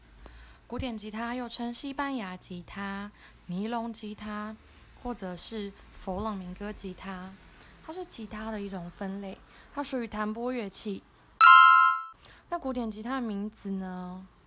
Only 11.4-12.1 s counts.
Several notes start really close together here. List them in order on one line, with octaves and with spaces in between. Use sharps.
E6 F6 C6